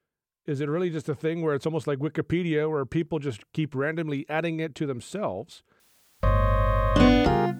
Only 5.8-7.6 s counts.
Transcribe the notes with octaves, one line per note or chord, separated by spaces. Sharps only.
G1 A2 C5 C#5 D#5
B3 D4
C#3 G3 F4 G4 G#4 A#4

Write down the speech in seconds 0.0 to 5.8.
is it really just a thing where it's almost like Wikipedia where people just keep randomly adding it to themselves?